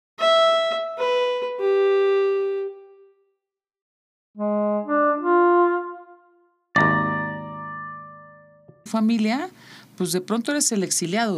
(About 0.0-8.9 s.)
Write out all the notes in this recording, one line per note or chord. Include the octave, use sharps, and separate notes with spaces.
E5
B4
G4
G#3
D4
F4
G#1 D#2 D5 A#5